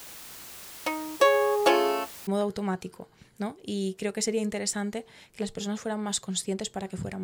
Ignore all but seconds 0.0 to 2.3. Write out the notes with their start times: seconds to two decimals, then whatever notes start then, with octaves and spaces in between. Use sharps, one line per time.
0.86 D#4
1.21 G#4 C#5
1.66 A3 C#4 F4